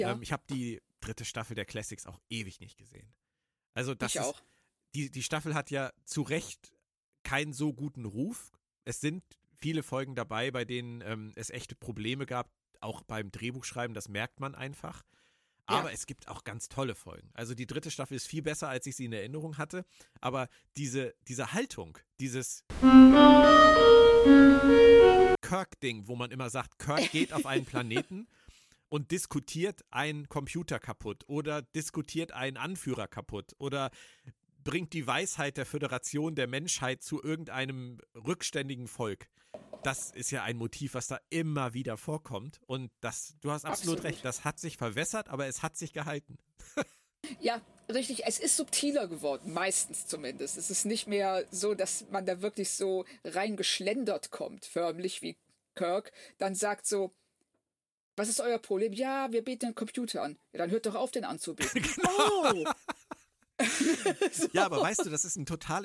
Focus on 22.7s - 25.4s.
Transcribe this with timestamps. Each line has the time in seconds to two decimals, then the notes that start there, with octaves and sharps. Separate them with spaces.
22.82 C4
23.12 D4
23.45 D#5
23.78 A#4
24.25 C#4
24.68 A#4
25.01 F#4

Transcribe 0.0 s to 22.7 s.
ja. ähm, ich habe die dritte Staffel der Classics auch ewig nicht gesehen. Also das ich ist, auch. Die, die Staffel hat ja zu Recht keinen so guten Ruf. Es sind viele Folgen dabei, bei denen ähm, es echte Probleme gab, auch beim Drehbuchschreiben, das merkt man einfach. Aber ja. es gibt auch ganz tolle Folgen. Also die dritte Staffel ist viel besser, als ich sie in Erinnerung hatte. Aber diese, diese Haltung, dieses